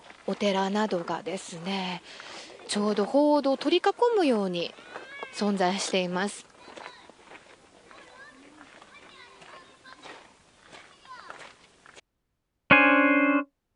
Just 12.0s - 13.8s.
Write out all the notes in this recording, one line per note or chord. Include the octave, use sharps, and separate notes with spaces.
C#4 D4 C5 G#5